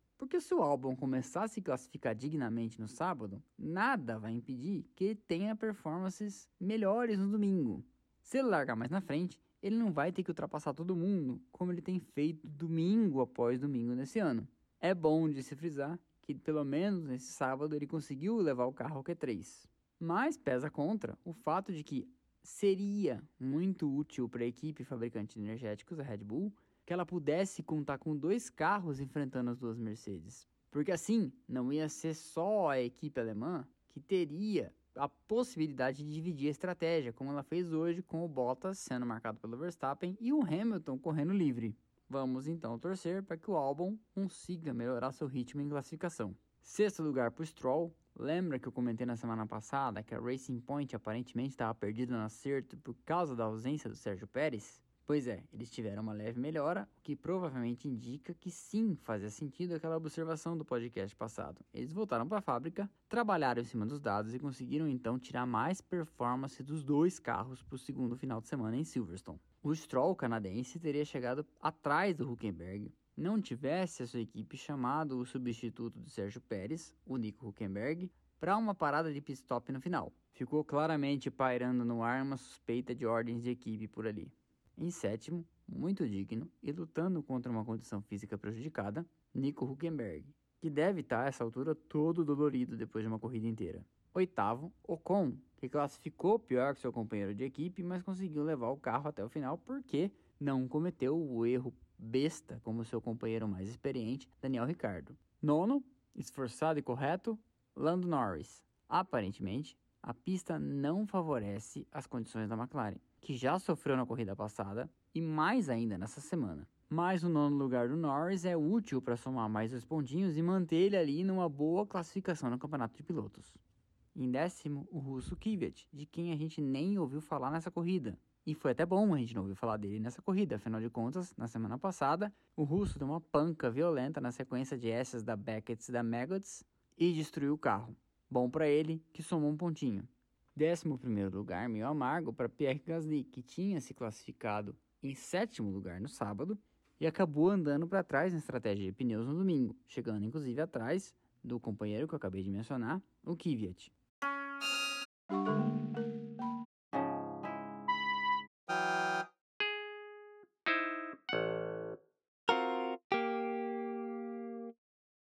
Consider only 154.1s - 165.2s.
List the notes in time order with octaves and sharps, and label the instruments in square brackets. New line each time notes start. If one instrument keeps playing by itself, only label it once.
[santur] C#4
[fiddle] D#6 F6
[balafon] G3 D4 G4 F#5 C#6
D3 G#3 A4 C#6
A3 A#3
A3 A#4
A#3 B5
[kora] G#2 C#3 F3
G#3 E4
[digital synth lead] B5
[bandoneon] E3 F#3 G5 D#6 F6
[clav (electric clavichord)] G#4
D#4 E4 C5
A1 F#5
[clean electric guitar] C4 F4 F#4 A#4
A#3 G4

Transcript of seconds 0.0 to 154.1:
Porque se o álbum começar a se classificar dignamente no sábado, nada vai impedir que ele tenha performances melhores no domingo. Se ele largar mais na frente, ele não vai ter que ultrapassar todo mundo, como ele tem feito domingo após domingo nesse ano. É bom de se frisar que pelo menos nesse sábado ele conseguiu levar o carro ao Q3. Mas pesa contra o fato de que seria muito útil para a equipe fabricante de energéticos, a Red Bull, que ela pudesse contar com dois carros enfrentando as duas Mercedes. Porque assim, não ia ser só a equipe alemã que teria a possibilidade de dividir a estratégia, como ela fez hoje com o Bottas sendo marcado pelo Verstappen e o Hamilton correndo livre. Vamos então torcer para que o álbum consiga melhorar seu ritmo em classificação. Sexto lugar para o Stroll. Lembra que eu comentei na semana passada que a Racing Point aparentemente estava perdida no acerto por causa da ausência do Sérgio Pérez? Pois é, eles tiveram uma leve melhora, o que provavelmente indica que sim fazia sentido aquela observação do podcast passado. Eles voltaram para a fábrica, trabalharam em cima dos dados e conseguiram então tirar mais performance dos dois carros para o segundo final de semana em Silverstone. O Stroll canadense teria chegado atrás do Huckenberg, não tivesse a sua equipe chamado o substituto do Sérgio Pérez, o Nico Huckenberg, para uma parada de pit stop no final. Ficou claramente pairando no ar uma suspeita de ordens de equipe por ali. Em sétimo, muito digno e lutando contra uma condição física prejudicada, Nico Huckenberg, que deve estar a essa altura todo dolorido depois de uma corrida inteira. Oitavo, Ocon, que classificou pior que seu companheiro de equipe, mas conseguiu levar o carro até o final porque não cometeu o erro besta como seu companheiro mais experiente, Daniel Ricardo. Nono, esforçado e correto, Lando Norris. Aparentemente, a pista não favorece as condições da McLaren que já sofreu na corrida passada e mais ainda nessa semana. Mas o nono lugar do Norris é útil para somar mais dois pontinhos e manter ele ali numa boa classificação no campeonato de pilotos. Em décimo, o russo Kvyat, de quem a gente nem ouviu falar nessa corrida. E foi até bom a gente não ouvir falar dele nessa corrida, afinal de contas, na semana passada, o russo deu uma panca violenta na sequência de essas da Beckett e da Maggots e destruiu o carro. Bom para ele, que somou um pontinho. Décimo primeiro lugar, meio amargo, para Pierre Gasly, que tinha se classificado em sétimo lugar no sábado e acabou andando para trás na estratégia de pneus no domingo, chegando inclusive atrás do companheiro que eu acabei de mencionar, o Kvyat.